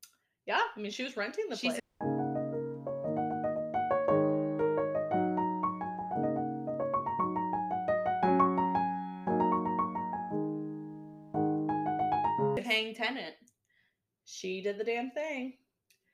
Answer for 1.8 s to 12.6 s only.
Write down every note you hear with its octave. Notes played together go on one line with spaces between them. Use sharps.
C#3 A#3 D#4 G#5
F#5
D#5
A#4
C#5
D#3 A#3 D#4 D#5
F#5
F#5
D#5
D#5
F#5
C#5
D#3 G#3 D#4 C#5
A#4
C#5
D#5
F#3 D#4 F#5
A#5
C#6
G#5
G#5
C#3 A#3 D#4 F#5
D#5
F#5
D#5
C#5
C#6
A#5
F#3 D#4 C#6
A#5
G#5
F#5
D#5
F#5
F#3 C#4 G#5
C#6
A#5
G#5
F#3 A#3 D#4 G#5
A#5
C#6
A#5
C#6
A#5
G#5
D#3 G#3 D#4
D#3 G#3 D#4 F#5
G#5
F#5
F#5
G#5
A#5
C#3 G#3 C#4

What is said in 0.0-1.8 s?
Yeah, I mean, she was renting the She's place.